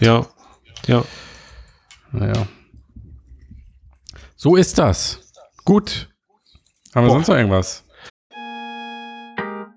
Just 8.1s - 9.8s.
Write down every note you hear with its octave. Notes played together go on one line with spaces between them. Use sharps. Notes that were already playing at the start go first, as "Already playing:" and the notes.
A#3 G#5
G#3 G4 A#4